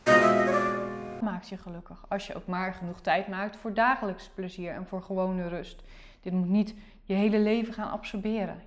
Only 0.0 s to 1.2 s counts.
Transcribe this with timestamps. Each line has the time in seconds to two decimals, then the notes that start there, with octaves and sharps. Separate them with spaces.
0.06 B2 G#3 C4 F4 D#5
0.22 E5
0.38 D#5
0.46 C#5
0.53 D5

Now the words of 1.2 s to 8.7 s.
maakt je gelukkig. Als je ook maar genoeg tijd maakt voor dagelijks plezier en voor gewone rust. Dit moet niet je hele leven gaan absorberen.